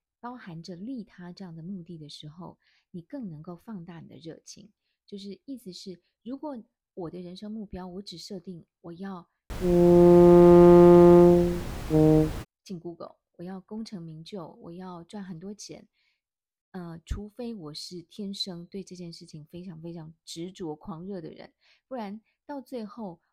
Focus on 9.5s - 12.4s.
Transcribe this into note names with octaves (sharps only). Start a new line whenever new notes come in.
F3
D#3